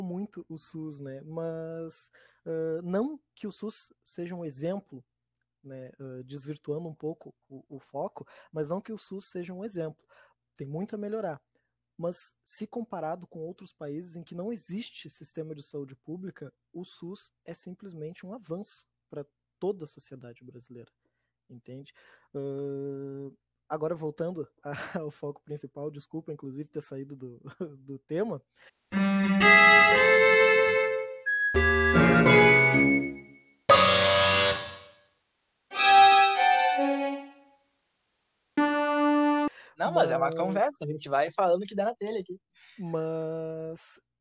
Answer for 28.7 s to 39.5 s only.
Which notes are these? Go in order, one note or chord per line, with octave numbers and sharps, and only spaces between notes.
G3
G#4 E5
A4 C5
G#6
D#2 G4 B6
A#1 C#3 E3 F6
C3 G#4 B4 C#7
C#2 C#7
B4 C#5 D5 D#6
G4 G5 D#6 E6 G#6
C5 F#5 G5 A5
C#4
D4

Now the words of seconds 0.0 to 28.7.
muito o SUS, né? Mas uh, não que o SUS seja um exemplo, né? Uh, desvirtuando um pouco o, o, foco, mas não que o SUS seja um exemplo. Tem muito a melhorar. Mas se comparado com outros países em que não existe sistema de saúde pública, o SUS é simplesmente um avanço para toda a sociedade brasileira, entende? Uh, agora voltando ao foco principal, desculpa, inclusive, ter saído do, do tema.